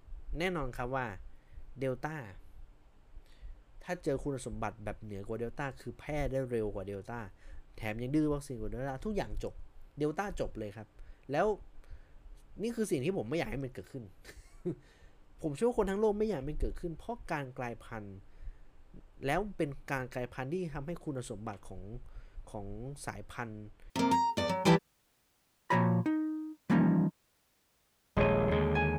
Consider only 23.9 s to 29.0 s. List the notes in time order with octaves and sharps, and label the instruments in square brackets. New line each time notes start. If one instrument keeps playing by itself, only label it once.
[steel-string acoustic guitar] C3 A#3
A#5
E2 D5
F#3
E3 G3 E4 G4 B4 A5
[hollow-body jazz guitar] A#2 F3 F#4 C#5 A#5 B5
D#4
E3 F3 G3 A#3 C#4 D#4
[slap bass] D#1 A#1 [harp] G#3 C#5 D#7
[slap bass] D#2 D3 [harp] G#3
[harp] G#5